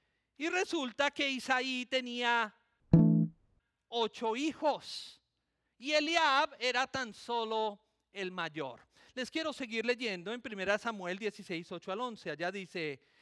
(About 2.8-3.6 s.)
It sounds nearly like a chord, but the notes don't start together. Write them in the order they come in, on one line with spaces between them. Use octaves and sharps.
E3 D4 A3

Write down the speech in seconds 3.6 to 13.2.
ocho hijos y Eliab era tan solo el mayor. Les quiero seguir leyendo en 1 Samuel 16, 8 al 11. Allá dice,